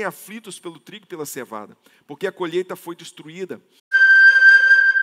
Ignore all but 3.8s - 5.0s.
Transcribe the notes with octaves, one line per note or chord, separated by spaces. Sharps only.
G6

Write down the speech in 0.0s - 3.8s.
aflitos pelo trigo e pela cevada, porque a colheita foi destruída.